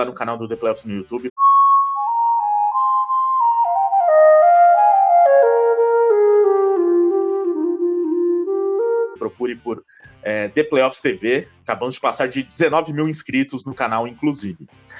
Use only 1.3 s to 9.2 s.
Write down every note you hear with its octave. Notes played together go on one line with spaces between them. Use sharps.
C#6
G#5
A#5
G#5
C6
C6
A#5
F5
G5
G5
F5
D#5
F5
G#5
G5
F5
C#5
A#4
A#4
G#4
G4
F4
G4
F4
D#4
F4
F4
D#4
F4
G4
A#4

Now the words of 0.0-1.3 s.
no canal do The Playoffs no YouTube.